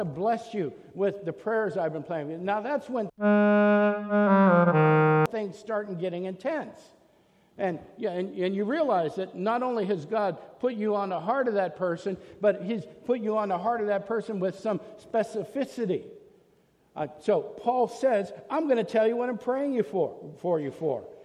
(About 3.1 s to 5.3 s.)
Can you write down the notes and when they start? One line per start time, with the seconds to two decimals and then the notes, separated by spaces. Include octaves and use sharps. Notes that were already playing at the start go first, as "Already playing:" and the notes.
3.20 G#3
4.07 G#3
4.28 G3
4.50 F3
4.66 F3
4.72 D#3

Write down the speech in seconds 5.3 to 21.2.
things start getting intense. And, yeah, and, and you realize that not only has God put you on the heart of that person, but He's put you on the heart of that person with some specificity. Uh, so Paul says, I'm going to tell you what I'm praying you for, for you for.